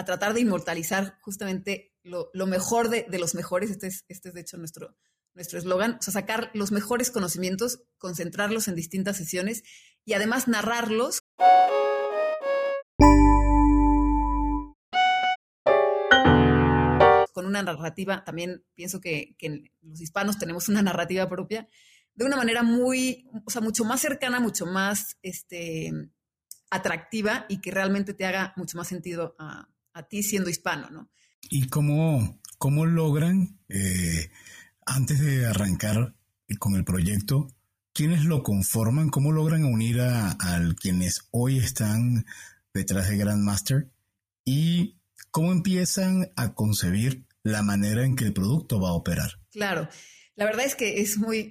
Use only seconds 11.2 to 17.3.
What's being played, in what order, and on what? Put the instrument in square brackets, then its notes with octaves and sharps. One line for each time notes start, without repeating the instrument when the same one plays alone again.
[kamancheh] C#5 F#5
G#4 C#5
D#5
C#5
[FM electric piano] G1 D4 A5 B5
[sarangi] F#5
[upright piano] G4 G#4 C#5 D5 E5
C4 G5 F#6 A#6 G7
E2 B2 D3
G4 A#4 D5 F#5 C#6